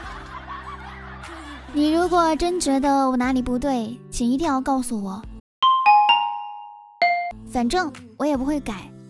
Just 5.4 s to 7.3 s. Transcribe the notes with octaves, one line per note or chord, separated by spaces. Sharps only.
C6
G#5
A#5
F5